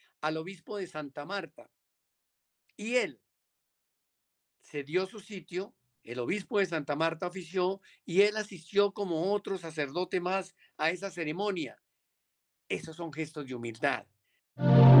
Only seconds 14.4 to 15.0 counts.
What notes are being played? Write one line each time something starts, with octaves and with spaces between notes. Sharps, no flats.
C3 F3 A#3 D4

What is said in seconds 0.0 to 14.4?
al obispo de Santa Marta y él cedió su sitio el obispo de Santa Marta ofició y él asistió como otro sacerdote más a esa ceremonia. Esos son gestos de humildad.